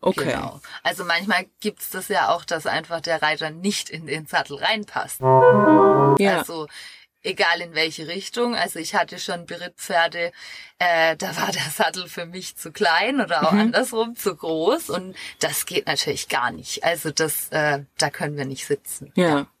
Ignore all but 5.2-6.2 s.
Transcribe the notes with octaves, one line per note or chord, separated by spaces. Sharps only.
C3
B4
G#3
D#4
G4
C#3